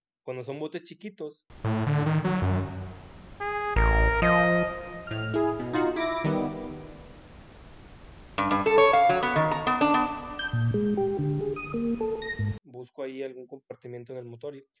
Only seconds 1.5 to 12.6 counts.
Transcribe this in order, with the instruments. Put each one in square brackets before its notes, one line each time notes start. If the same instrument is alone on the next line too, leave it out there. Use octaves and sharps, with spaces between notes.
[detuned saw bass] A2
D3
D#3
F#3
F#2
[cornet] G#4
[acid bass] A1 [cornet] A#4
[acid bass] F3 [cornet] D#5
[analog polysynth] A2 F6
E4 G#4
B2
D#4 F4 F#4
E4 D6 A#6
D#3 G3 B3
[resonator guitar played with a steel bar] G2
G2
A4
C#5
F5
F#3
B3
D#3
A#5
B3
D4
B3
[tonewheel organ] G6
A#2
G#3
G4
D3
G#4
D#6
A#3
A4
A#6
G#2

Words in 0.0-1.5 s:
cuando son botes chiquitos,